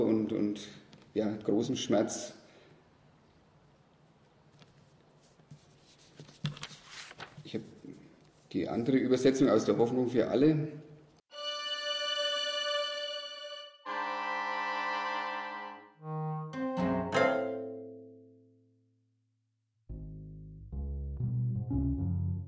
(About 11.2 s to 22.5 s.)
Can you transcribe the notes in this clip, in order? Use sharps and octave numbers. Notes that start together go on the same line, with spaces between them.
D5 F#6
G#2 D4 C5 G5 A5 B5
D#3
C4 C5
B1 F#2 F#3 G#3 C4 E4
A2 C4 F5
G#1
C#2
B2 G3
G#2
C#2 C3 C#4
F#2 C#3 F3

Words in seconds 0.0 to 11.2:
und, und ja, großem Schmerz. Ich habe die andere Übersetzung aus der Hoffnung für alle,